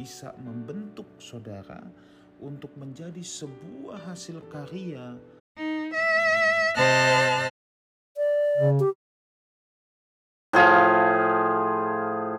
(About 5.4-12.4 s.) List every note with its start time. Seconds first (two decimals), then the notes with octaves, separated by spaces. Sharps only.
5.57 D#4
5.93 E5
6.75 C3 C5 D#5 A5 F6 F#6
8.17 D5
8.57 C#3
8.80 G4
10.53 A2 F3 G#4 F5